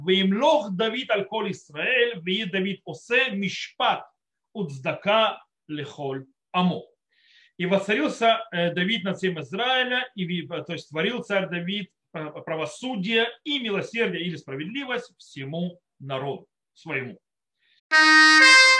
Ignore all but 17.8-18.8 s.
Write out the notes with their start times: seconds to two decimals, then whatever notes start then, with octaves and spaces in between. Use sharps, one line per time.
17.93 D#4
18.40 C5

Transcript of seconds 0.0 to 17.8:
«Веимлох Давид аль коль Исраэль, Давид осе мишпат уцдака лехоль амо. И воцарился э, Давид над всем Израиля, и, то есть творил царь Давид э, правосудие и милосердие или справедливость всему народу своему.